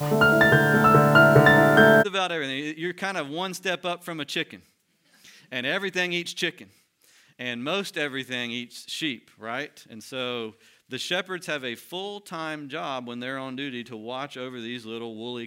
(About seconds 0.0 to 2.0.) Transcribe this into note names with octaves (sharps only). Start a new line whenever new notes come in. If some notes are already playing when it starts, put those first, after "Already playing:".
Already playing: D3
A3
F6
E4
A6
D3 G6
A3
E6
D3
E4 F6
D3
A6
E4
A3 G6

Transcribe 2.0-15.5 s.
about everything. You're kind of one step up from a chicken. And everything eats chicken. And most everything eats sheep, right? And so the shepherds have a full time job when they're on duty to watch over these little woolly